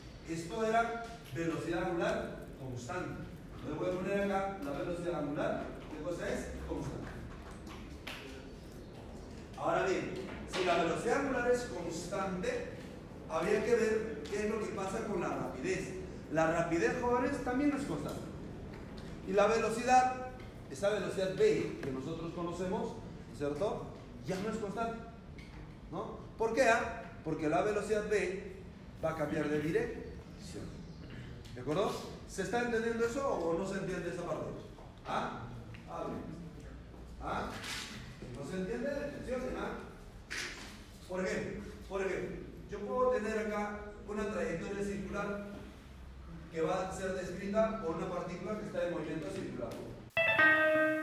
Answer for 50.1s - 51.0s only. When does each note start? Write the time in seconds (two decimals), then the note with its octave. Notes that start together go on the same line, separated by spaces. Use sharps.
50.17 E5
50.28 A5
50.39 D#4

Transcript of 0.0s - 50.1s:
Esto era velocidad angular constante. Le voy a poner acá la velocidad angular. ¿Qué cosa es? Constante. Ahora bien, si la velocidad angular es constante, habría que ver qué es lo que pasa con la rapidez. La rapidez, jóvenes, también es constante. Y la velocidad, esa velocidad v que nosotros conocemos, ¿cierto? Ya no es constante. ¿No? ¿Por qué? ah? Porque la velocidad v va a cambiar de dirección. ¿De acuerdo? ¿Se está entendiendo eso o no se entiende esa parte? ¿Ah? Ah. ¿Ah? ¿No se entiende? ¿ah? Por ejemplo, por ejemplo, yo puedo tener acá una trayectoria circular que va a ser descrita por una partícula que está en movimiento circular.